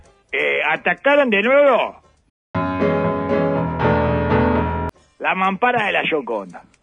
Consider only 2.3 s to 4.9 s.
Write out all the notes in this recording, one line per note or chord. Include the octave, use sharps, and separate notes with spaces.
F#2
E3 G#3 C#4
F#2
E3 G#3 C#4
E1
E2 B2 A3 D4
E1
E2 B2 A3 D4
E1